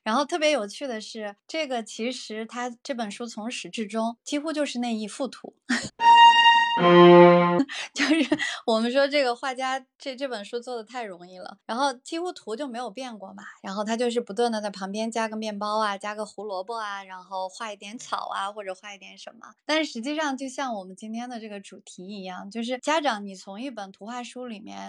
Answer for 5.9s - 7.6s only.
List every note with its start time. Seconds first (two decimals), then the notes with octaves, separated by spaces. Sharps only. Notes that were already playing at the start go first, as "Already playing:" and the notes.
6.03 A#5
6.79 F3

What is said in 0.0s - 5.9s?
然后特别有趣的是，这个其实它这本书从始至终几乎就是那一幅图，